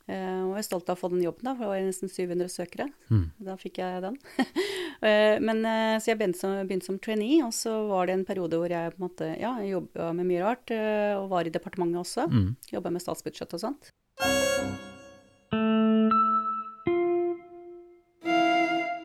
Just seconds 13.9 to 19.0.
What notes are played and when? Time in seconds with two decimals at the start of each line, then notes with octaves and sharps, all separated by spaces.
14.20 C2 C#5 F#5 F6
14.41 C5
14.57 C2 G2
15.53 A3
16.11 E6
16.87 F4
18.24 E4 F5